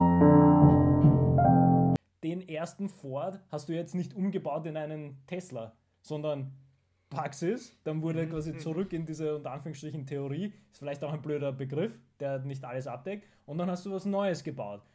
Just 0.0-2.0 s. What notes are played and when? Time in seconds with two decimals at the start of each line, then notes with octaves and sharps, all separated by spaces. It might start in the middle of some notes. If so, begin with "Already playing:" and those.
Already playing: F2 A#5
0.21 D3
0.62 F1
1.04 F1
1.38 F5
1.44 F2 G5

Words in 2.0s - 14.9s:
den ersten Ford, hast du jetzt nicht umgebaut in einen Tesla, sondern Praxis, dann wurde mhm. quasi zurück in diese unter Anführungsstrichen Theorie, ist vielleicht auch ein blöder Begriff, der nicht alles abdeckt, und dann hast du was Neues gebaut.